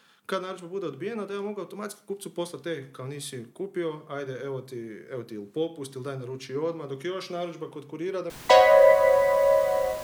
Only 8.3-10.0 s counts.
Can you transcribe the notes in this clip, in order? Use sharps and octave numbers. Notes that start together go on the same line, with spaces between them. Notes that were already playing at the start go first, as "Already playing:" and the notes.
C5 C#5 D#5 F#5 B5 B6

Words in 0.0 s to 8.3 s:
kad narudžba bude odbijena, da ja mogu automatski kupcu poslati, ej, kao nisi kupio, ajde, evo ti, evo ti ili popust, ili daj naruči odmah, dok je još narudžba kod kurira, da